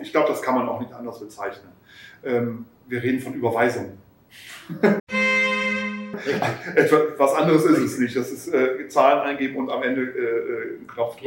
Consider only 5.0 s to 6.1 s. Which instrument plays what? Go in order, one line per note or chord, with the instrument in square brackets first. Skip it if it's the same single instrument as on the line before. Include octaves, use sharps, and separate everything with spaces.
[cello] G#3 C5